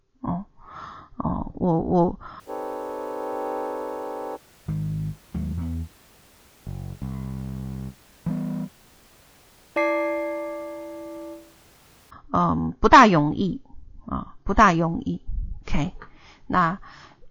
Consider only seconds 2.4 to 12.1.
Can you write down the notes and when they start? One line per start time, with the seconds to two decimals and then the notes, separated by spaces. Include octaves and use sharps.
2.48 C4 D#4 G4 A4 B4 C#5
4.68 G#1 D#3 G#3
5.34 D#2 F#3 G#3 A3
5.57 E2 B3
6.67 F#1
7.02 C2
8.26 E3 G3 B3
9.76 E4 D5 A5 D6 C7